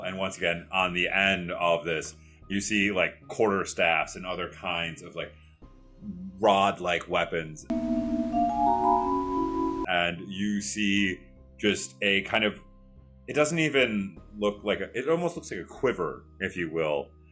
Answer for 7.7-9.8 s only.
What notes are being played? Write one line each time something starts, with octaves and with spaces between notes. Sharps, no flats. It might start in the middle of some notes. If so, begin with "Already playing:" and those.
Already playing: A#3 B3 D#4 E5
D4
D4 F5
G#5
F#4 A#5
B5
C#4
E4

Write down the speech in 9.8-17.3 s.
And you see just a kind of, it doesn't even look like a, it almost looks like a quiver, if you will,